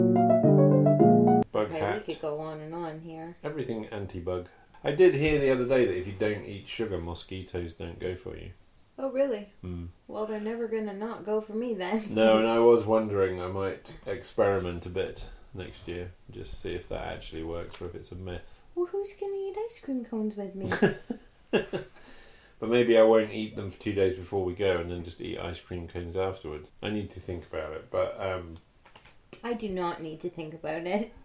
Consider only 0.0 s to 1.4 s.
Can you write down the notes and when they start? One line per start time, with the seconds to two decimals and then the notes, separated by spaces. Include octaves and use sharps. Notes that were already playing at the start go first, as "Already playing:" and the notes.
Already playing: A#2 F#3
0.16 F5
0.30 E5
0.43 D3 G3 D#5
0.58 C#5
0.71 C5
0.86 E5
0.99 A#2 F3 G#3 F5
1.27 F#5